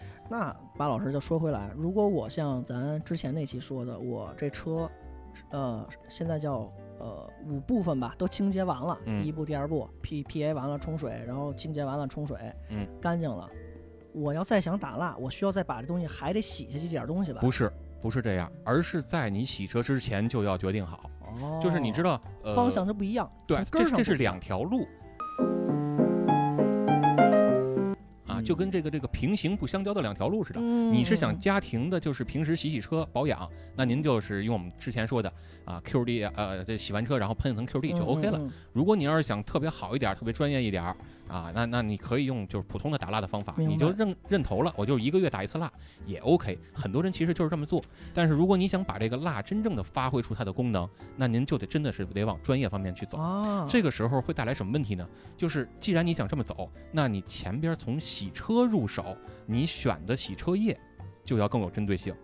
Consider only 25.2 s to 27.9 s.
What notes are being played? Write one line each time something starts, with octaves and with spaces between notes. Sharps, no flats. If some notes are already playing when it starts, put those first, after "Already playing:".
Already playing: D#6
F3 G#3 C4
D3
F3 G#3 C4
D3 G#5
G#3 C4
D3 G5
G#5
G#3 C4 F5
D#5
C3
G3